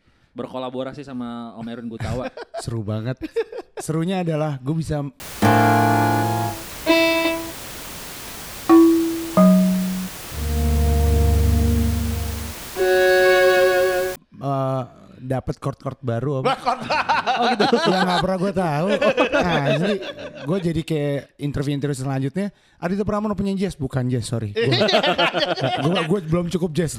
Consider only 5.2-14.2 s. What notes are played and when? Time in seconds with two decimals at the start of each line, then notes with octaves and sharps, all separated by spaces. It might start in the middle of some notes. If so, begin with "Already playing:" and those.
5.42 A2 F3 A#3 D4 G#5
6.87 E4
8.69 E4
9.37 F#3
10.32 D2 G2 A#3
12.78 F#4 C#5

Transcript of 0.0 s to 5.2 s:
berkolaborasi sama Om Erwin Gutawa. Seru banget. Serunya adalah gue bisa